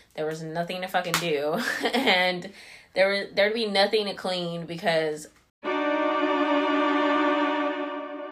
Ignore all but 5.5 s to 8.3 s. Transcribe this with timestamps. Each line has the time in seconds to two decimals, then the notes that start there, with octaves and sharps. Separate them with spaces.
5.65 D4 D#4 F#4 D5